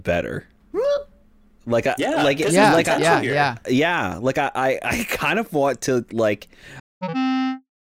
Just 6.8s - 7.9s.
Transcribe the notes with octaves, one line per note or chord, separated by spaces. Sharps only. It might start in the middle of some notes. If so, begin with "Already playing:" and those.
F#3
E3
C4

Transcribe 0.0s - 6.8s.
better. Like, I, Yeah, like, yeah, like, I, yeah, yeah. yeah, like I, I, I kind of want to like